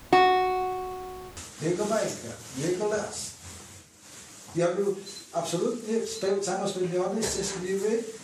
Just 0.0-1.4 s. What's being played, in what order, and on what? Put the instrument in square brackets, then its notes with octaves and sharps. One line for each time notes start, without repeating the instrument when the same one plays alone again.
[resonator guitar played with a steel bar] F#4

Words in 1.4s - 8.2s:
nie jego bajka, nie jego las. Ja był absolutnie speł, samospełniony, szczęśliwy